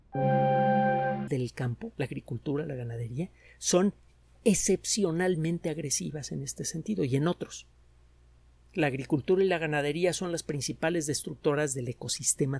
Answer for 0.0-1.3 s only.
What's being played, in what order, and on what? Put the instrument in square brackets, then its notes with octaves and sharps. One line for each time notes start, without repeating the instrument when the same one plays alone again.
[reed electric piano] C#3 [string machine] G3 G#3 F4 [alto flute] C5 [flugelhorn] G5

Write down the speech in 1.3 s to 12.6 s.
del campo, la agricultura, la ganadería, son excepcionalmente agresivas en este sentido y en otros. La agricultura y la ganadería son las principales destructoras del ecosistema